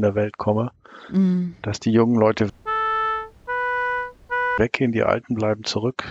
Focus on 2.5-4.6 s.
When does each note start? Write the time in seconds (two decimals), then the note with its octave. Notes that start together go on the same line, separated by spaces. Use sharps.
2.67 A4
3.48 B4
4.31 B4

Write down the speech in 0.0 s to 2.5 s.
in der Welt komme, mhm. dass die jungen Leute